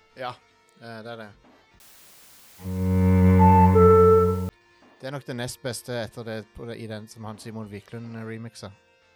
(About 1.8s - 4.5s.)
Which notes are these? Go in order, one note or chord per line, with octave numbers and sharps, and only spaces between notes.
F#2
A5
A4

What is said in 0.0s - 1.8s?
Ja, eh, det er det.